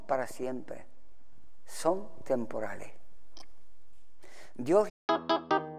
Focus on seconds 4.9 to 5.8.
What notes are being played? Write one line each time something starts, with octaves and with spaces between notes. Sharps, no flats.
E2 E4 G#4
E4 G#4
D#3 D#4 G4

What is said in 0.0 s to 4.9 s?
para siempre, son temporales. Dios